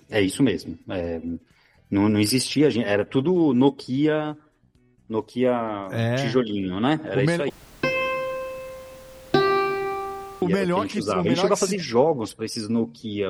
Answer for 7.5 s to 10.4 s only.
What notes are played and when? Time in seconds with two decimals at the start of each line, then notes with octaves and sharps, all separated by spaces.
7.83 C5
9.34 G4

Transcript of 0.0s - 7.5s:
É isso mesmo. É, não, não existia, era tudo Nokia. Nokia É. tijolinho, né? Era O isso aí.